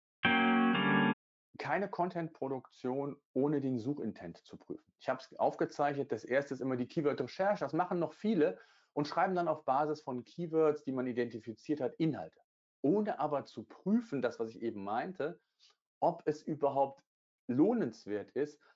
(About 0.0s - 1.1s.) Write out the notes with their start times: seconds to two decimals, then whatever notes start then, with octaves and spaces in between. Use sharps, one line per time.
0.25 F#3 A#3 C#4 G5
0.75 D3 G3 A#3 C#4